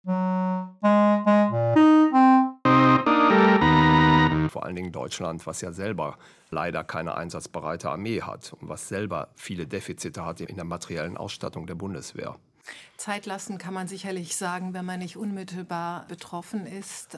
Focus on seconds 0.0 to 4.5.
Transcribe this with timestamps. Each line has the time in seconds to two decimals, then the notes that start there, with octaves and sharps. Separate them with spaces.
0.07 F#3
0.84 G#3
1.26 G#3
1.50 A#2
1.76 D#4
2.13 C4
2.65 C3 C4 D#4
3.06 A#3 D4 D#4
3.30 G3 A3 A#4
3.61 D#2 B3 A#5
4.31 D#2